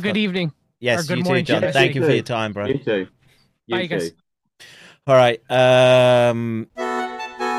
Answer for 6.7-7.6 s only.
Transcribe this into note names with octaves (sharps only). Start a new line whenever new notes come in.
B3 F#4 A4 E5
F#5
A5
B3 F#4 A4 G#5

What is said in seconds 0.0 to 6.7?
good evening. Yes, good you morning, too, John. Jeff. Thank you for your time, bro. You too. You Bye, you guys. All right. Um,